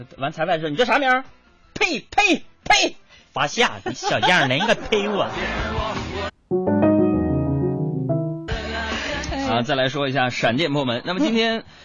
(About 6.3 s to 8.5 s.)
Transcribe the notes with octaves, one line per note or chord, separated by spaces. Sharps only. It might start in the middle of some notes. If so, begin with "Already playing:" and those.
F#3
G#2 D4 D5
G#2 D#4 D#5
F#3
E2
C#3
C#3
F#3
D#3
C3
D#3 E4 E5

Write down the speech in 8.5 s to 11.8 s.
啊，再来说一下闪电破门。那么今天。